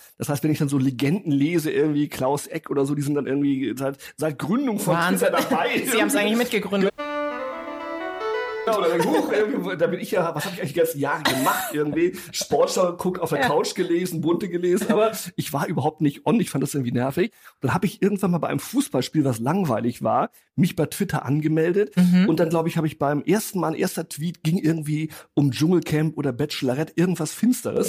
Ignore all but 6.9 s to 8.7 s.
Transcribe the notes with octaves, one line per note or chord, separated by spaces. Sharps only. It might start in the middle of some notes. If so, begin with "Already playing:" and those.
D4
B3
C4
E4
D4
E4
F#4
A4
B4
A4